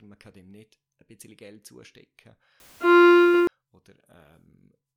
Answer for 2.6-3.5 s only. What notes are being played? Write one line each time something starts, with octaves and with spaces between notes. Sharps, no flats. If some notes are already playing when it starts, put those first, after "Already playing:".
F4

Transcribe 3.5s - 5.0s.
Oder, ähm,